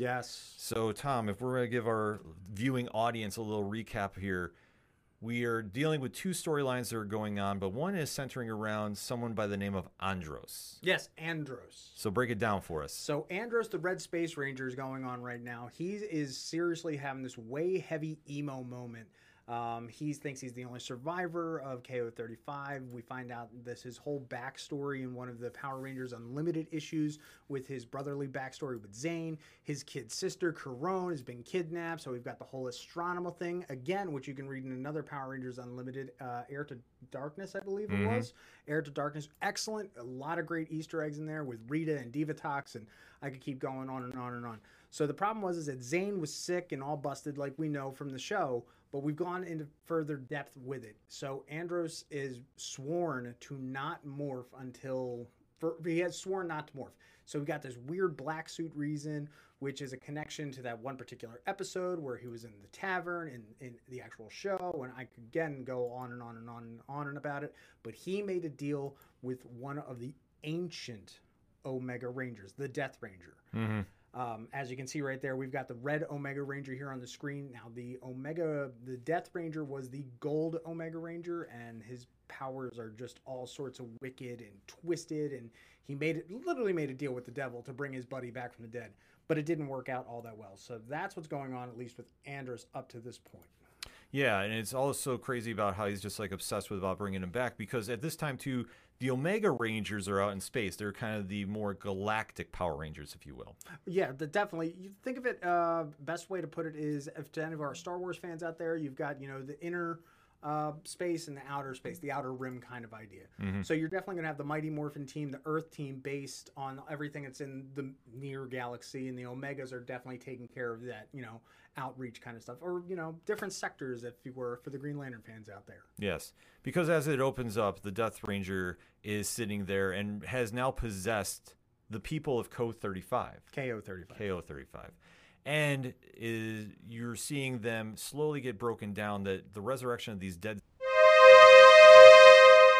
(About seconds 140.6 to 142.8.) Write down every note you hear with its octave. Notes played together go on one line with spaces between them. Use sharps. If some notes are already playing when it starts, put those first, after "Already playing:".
C5 D#5